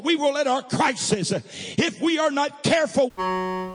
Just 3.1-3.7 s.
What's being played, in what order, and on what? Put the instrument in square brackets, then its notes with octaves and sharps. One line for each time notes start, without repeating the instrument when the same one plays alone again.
[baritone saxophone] F#3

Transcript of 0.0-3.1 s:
we will let our crisis, if we are not careful,